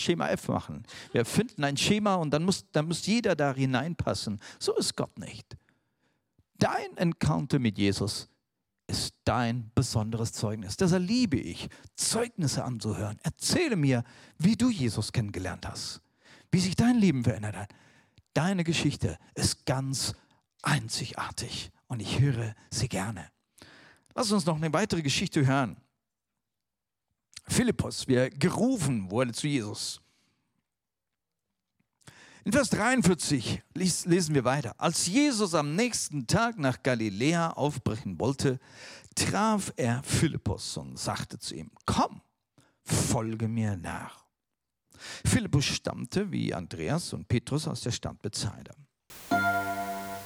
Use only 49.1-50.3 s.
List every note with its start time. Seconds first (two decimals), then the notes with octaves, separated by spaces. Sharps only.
49.31 G2 F5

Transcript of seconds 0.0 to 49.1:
Schema F machen. Wir finden ein Schema und dann muss, dann muss jeder da hineinpassen. So ist Gott nicht dein Encounter mit Jesus ist dein besonderes Zeugnis. Deshalb liebe ich, Zeugnisse anzuhören. Erzähle mir, wie du Jesus kennengelernt hast, wie sich dein Leben verändert hat. Deine Geschichte ist ganz einzigartig und ich höre sie gerne. Lass uns noch eine weitere Geschichte hören. Philippus, wie er gerufen wurde zu Jesus. In Vers 43 lesen wir weiter. Als Jesus am nächsten Tag nach Galiläa aufbrechen wollte, traf er Philippus und sagte zu ihm, komm, folge mir nach. Philippus stammte wie Andreas und Petrus aus der Stadt Bethsaida.